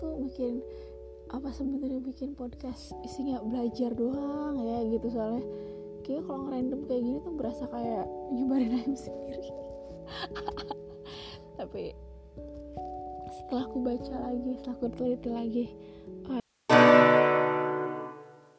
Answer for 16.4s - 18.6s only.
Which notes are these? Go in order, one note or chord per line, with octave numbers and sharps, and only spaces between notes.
B2 D3 B3 D#4 A4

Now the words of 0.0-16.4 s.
tuh bikin apa sebenarnya bikin podcast isinya belajar doang ya gitu soalnya kayak kalau ngerandom kayak gini tuh berasa kayak nyebarin ayam sendiri. Tapi setelah aku baca lagi, setelah aku teliti lagi, oh